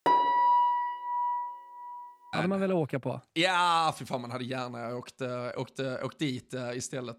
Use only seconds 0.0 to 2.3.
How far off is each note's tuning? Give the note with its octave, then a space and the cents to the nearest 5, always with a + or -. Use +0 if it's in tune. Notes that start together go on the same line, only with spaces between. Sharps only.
B5 -25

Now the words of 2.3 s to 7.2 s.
hade man velat åka på. Ja, för fan man hade gärna åkt, åkt, åkt dit istället.